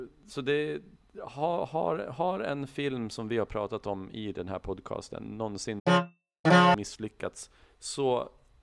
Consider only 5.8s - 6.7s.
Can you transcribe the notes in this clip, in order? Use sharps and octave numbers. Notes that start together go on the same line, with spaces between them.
C#3 F3
D#3
C#3 F3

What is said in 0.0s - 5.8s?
så det har, har, har en film som vi har pratat om i den här podcasten någonsin